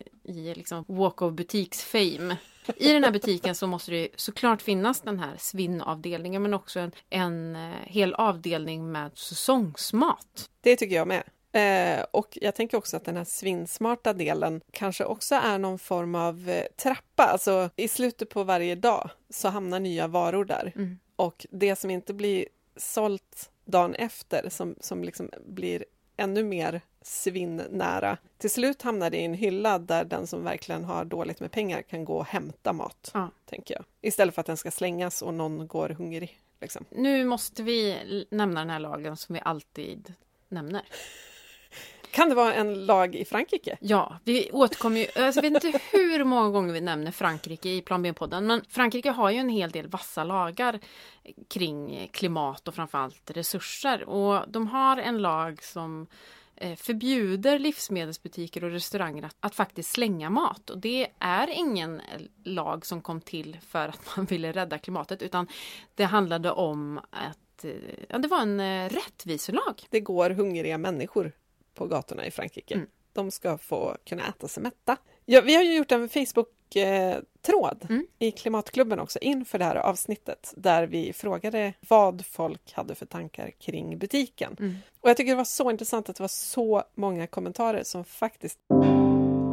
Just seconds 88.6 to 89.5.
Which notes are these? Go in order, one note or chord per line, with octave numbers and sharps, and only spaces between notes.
G2 D3 C4